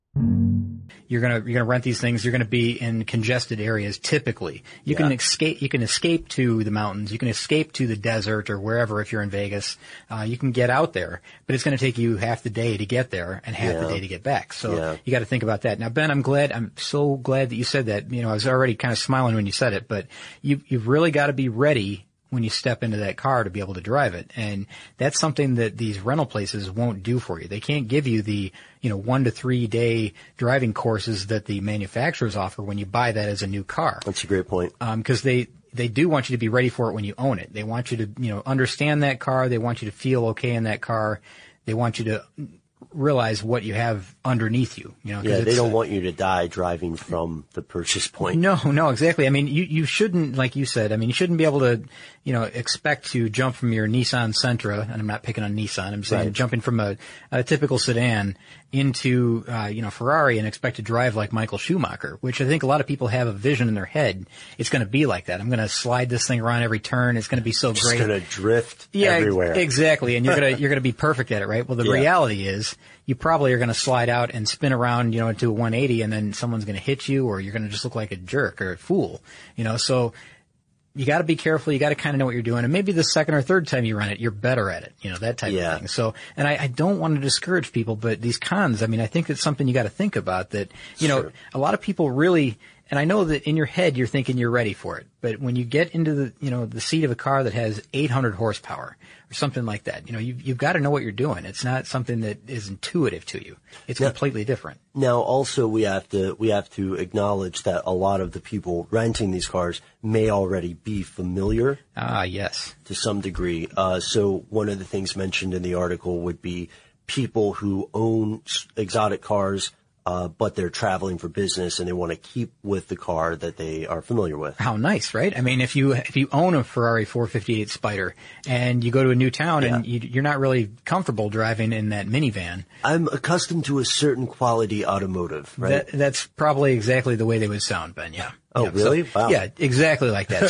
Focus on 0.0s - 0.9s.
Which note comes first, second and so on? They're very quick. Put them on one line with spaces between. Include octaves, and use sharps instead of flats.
C#3 A#3 G2 F#3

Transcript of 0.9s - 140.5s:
you're gonna, you're gonna rent these things. You're gonna be in congested areas typically. You can escape, you can escape to the mountains. You can escape to the desert or wherever if you're in Vegas. Uh, you can get out there, but it's gonna take you half the day to get there and half the day to get back. So Yeah. you got to think about that. Now, Ben, I'm glad. I'm so glad that you said that. You know, I was already kind of smiling when you said it, but you you've really got to be ready when you step into that car to be able to drive it, and that's something that these rental places won't do for you. They can't give you the you know one to three day driving courses that the manufacturers offer when you buy that as a new car That's a great point. Um, because they they do want you to be ready for it when you own it. They want you to you know understand that car. They want you to feel okay in that car. They want you to realize what you have underneath you. You know, Yeah, they don't want you to die driving from the purchase point. no, no, exactly. I mean, you, you shouldn't, like you said, I mean, you shouldn't be able to, you know, expect to jump from your Nissan Sentra, and I'm not picking on Nissan, I'm saying Right. jumping from a, a typical sedan into, uh, you know, Ferrari and expect to drive like Michael Schumacher, which I think a lot of people have a vision in their head. It's going to be like that. I'm going to slide this thing around every turn. It's going to be so Just great. It's gonna drift Yeah, everywhere. exactly. And you're gonna you're gonna be perfect at it, right? Well, the Yeah. reality is you probably are gonna slide out and spin around, you know, into a 180, and then someone's gonna hit you, or you're gonna just look like a jerk or a fool, you know. So you got to be careful. You got to kind of know what you're doing, and maybe the second or third time you run it, you're better at it, you know, that type Yeah. of thing. So, and I, I don't want to discourage people, but these cons, I mean, I think it's something you got to think about. That you know, a lot of people really. And I know that in your head you're thinking you're ready for it, but when you get into the, you know, the seat of a car that has 800 horsepower or something like that, you know, you've, you've got to know what you're doing. It's not something that is intuitive to you. It's Yeah. completely different. Now, also we have to we have to acknowledge that a lot of the people renting these cars may already be familiar Ah, yes. to some degree. Uh, so one of the things mentioned in the article would be people who own exotic cars, Uh, but they're traveling for business and they want to keep with the car that they are familiar with. How nice, right? I mean, if you if you own a Ferrari 458 Spider and you go to a new town and you, you're not really comfortable driving in that minivan, I'm accustomed to a certain quality automotive, right? that, that's probably exactly the way they would sound, Ben. Yeah. Oh, Yeah, so- really? Wow. Yeah, exactly like that.